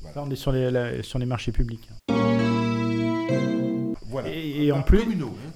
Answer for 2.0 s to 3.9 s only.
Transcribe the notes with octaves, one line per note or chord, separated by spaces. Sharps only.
C2 A#2 G3 A#3 C#4
E4
C3 G3 A#3 E4 C5